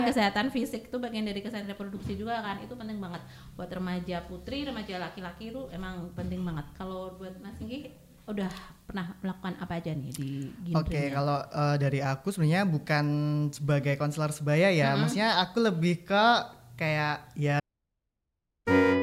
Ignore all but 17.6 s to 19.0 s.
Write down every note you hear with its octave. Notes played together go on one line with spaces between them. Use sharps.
F#2 A#4 B4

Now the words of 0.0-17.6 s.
Iya. kesehatan fisik itu bagian dari kesehatan reproduksi juga kan, itu penting banget buat remaja putri, remaja laki-laki itu emang penting banget. Kalau buat Mas Singgi udah pernah melakukan apa aja nih di Oke, Ginbrenya? kalau eh, dari aku sebenarnya bukan sebagai konselor sebaya ya, maksudnya aku lebih ke kayak ya